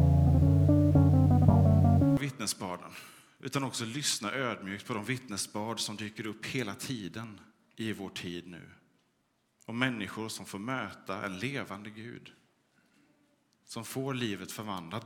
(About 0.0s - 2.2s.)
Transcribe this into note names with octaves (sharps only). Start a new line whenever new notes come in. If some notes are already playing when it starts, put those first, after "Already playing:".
Already playing: E2 C#3 C#4
B3
C4
F#2 D3 C#4
D4
F#2 D3 C#4
C4
B3
B3
F#2 D3 A#3
A3
A#3
D3 C#4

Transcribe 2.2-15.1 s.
vittnesbörden, utan också lyssna ödmjukt på de vittnesbörd som dyker upp hela tiden i vår tid nu. Om människor som får möta en levande Gud, som får livet förvandlat